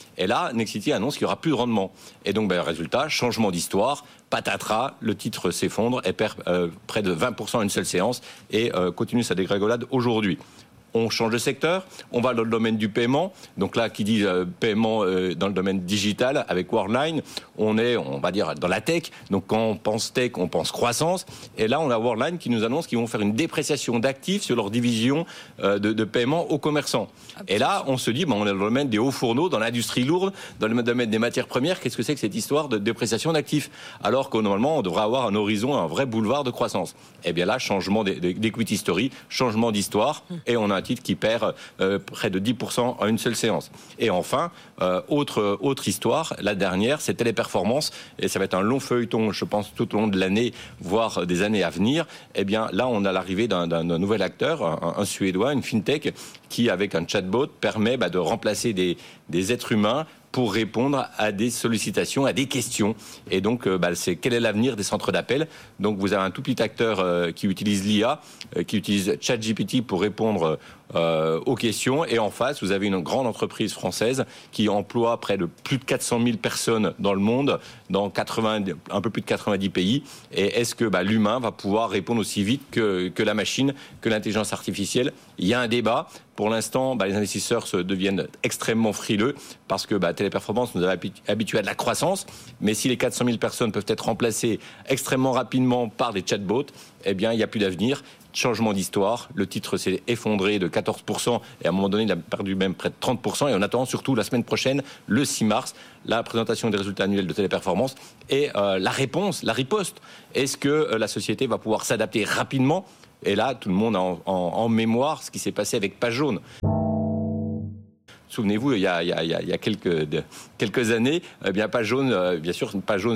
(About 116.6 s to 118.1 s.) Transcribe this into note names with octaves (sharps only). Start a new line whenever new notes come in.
G2 D#3 A3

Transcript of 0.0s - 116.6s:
Et là, Nexity annonce qu'il n'y aura plus de rendement. Et donc, bah, résultat, changement d'histoire, patatras, le titre s'effondre et perd euh, près de 20% en une seule séance et euh, continue sa dégringolade aujourd'hui on change de secteur, on va dans le domaine du paiement. Donc là, qui dit euh, paiement euh, dans le domaine digital avec Worldline, on est, on va dire, dans la tech. Donc quand on pense tech, on pense croissance. Et là, on a Worldline qui nous annonce qu'ils vont faire une dépréciation d'actifs sur leur division euh, de, de, paiement aux commerçants. Et là, on se dit, on est dans le domaine des hauts fourneaux, dans l'industrie lourde, dans le domaine des matières premières. Qu'est-ce que c'est que cette histoire de dépréciation d'actifs? Alors que normalement, on devrait avoir un horizon, un vrai boulevard de croissance. Eh bien là, changement d'equity story, changement d'histoire, et on a un titre qui perd euh, près de 10% en une seule séance. Et enfin, euh, autre, autre histoire, la dernière, c'est Téléperformance, et ça va être un long feuilleton, je pense, tout au long de l'année, voire des années à venir. Eh bien, là, on a l'arrivée d'un nouvel acteur, un, Suédois, une fintech, qui, avec un chatbot, permet bah, de remplacer des, des êtres humains pour répondre à des sollicitations, à des questions. Et donc, euh, bah, c'est quel est l'avenir des centres d'appel Donc, vous avez un tout petit acteur euh, qui utilise l'IA, euh, qui utilise ChatGPT pour répondre aux questions. Et en face, vous avez une grande entreprise française qui emploie près de plus de 400 000 personnes dans le monde, dans 80, un peu plus de 90 pays. Et est-ce que bah, l'humain va pouvoir répondre aussi vite que, que la machine, que l'intelligence artificielle? Il y a un débat. Pour l'instant, bah, les investisseurs se deviennent extrêmement frileux parce que bah, Téléperformance nous a habitués à de la croissance. Mais si les 400 000 personnes peuvent être remplacées extrêmement rapidement par des chatbots, eh bien, il n'y a plus d'avenir changement d'histoire. Le titre s'est effondré de 14% et à un moment donné, il a perdu même près de 30%. Et on attend surtout la semaine prochaine, le 6 mars, la présentation des résultats annuels de Téléperformance et euh, la réponse, la riposte. Est-ce que euh, la société va pouvoir s'adapter rapidement? Et là, tout le monde a en, mémoire ce qui s'est passé avec Page Jaune.